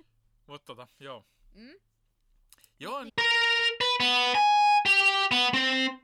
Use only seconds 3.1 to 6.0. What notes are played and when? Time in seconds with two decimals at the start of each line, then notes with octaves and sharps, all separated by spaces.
3.18 A#4
3.81 B4
4.00 B3
4.35 G#5
4.86 G4
5.31 B3
5.54 C4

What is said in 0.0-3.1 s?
Mutta tota, joo. Mm? Joo, Niin.